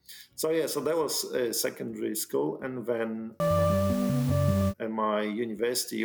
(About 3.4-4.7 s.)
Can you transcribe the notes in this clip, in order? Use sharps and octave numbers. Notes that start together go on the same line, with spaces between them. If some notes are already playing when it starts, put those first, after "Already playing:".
Already playing: E3 D5
F#2
G3
B3
C#3
F#2 D5
G3